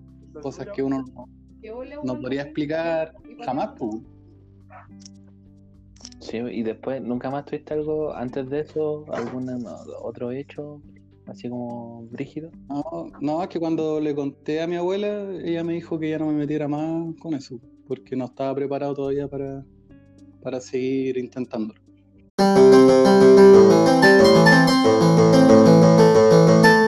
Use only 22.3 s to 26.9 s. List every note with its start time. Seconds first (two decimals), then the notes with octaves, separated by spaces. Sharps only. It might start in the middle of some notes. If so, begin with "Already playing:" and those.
22.39 G3
22.56 C3
22.72 C4
22.88 C3
23.05 G3
23.21 C3
23.37 G3
23.54 A2
23.70 E3
23.86 C4
24.02 G3 A5
24.19 A2
24.24 C6
24.35 E3
24.46 A5
24.52 C4
24.67 C4 C6
24.85 A2
25.01 E3
25.17 A2
25.33 C4
25.49 A2
25.66 E3
25.82 A2
25.98 A3
26.15 A2
26.31 E3
26.47 A2
26.63 A3 A5